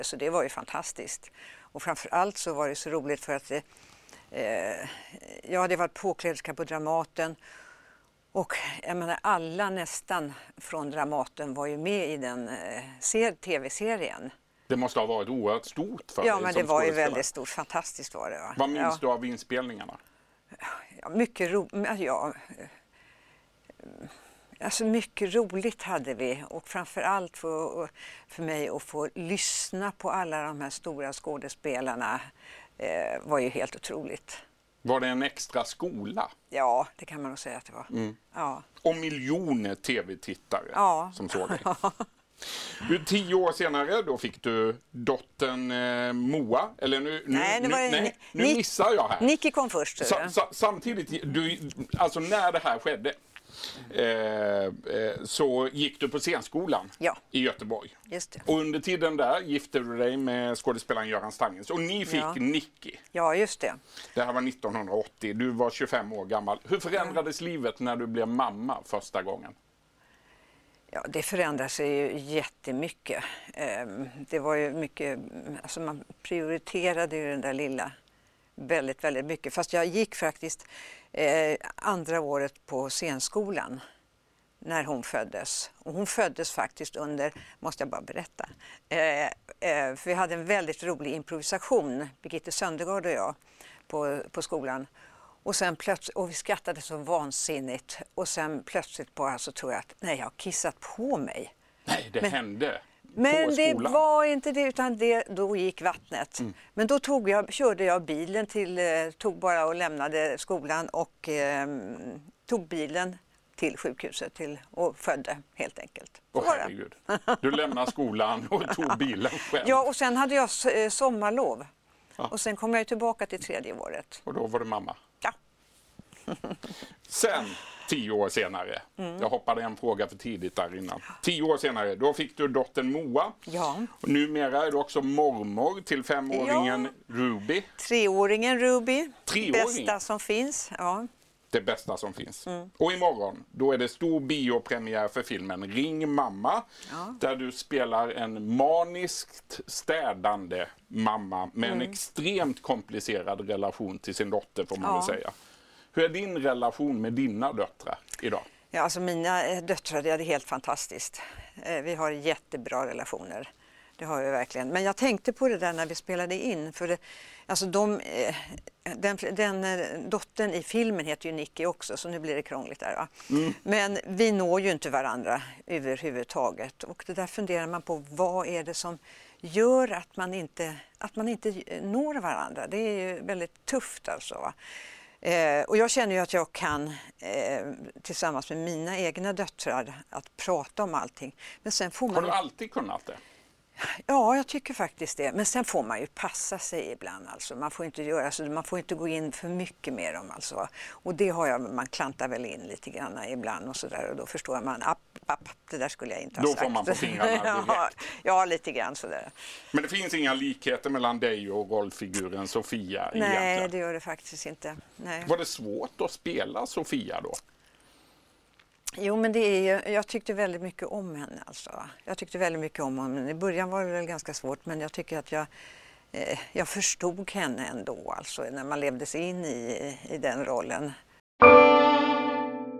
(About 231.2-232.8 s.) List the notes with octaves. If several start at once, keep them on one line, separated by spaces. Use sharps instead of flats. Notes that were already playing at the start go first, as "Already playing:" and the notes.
B3 C4 D4 A4 B4 D5 D6 D7